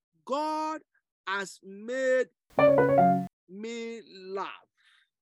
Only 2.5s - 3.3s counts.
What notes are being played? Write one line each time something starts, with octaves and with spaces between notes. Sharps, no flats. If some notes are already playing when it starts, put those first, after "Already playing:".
C#3 D5
C#5
C#3 B4
C#5
F#3 F5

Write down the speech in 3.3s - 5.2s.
me laugh.